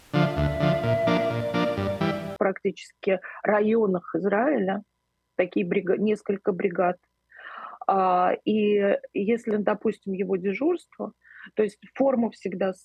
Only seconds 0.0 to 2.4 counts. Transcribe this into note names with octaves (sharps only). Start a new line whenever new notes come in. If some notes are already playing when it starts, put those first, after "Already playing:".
D3 F3
E5
D2 E5
D3 F3
A#2
F3 A#3 D4
A#2 D5
F3 A#3 D4
G2
E3 G3